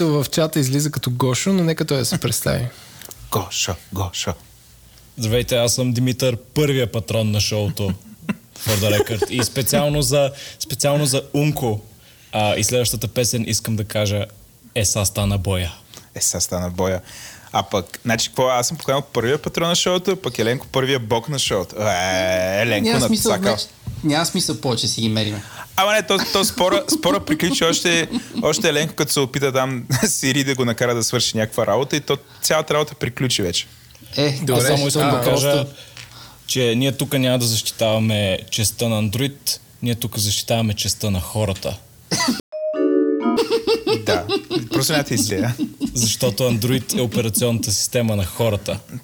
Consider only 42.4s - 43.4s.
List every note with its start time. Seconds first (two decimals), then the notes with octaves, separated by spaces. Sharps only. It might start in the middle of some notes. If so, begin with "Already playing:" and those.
42.52 D#5
42.74 D4 D#4 F#4 A4 C#5
43.20 A#3 B3 D#4 F4 F5 D#6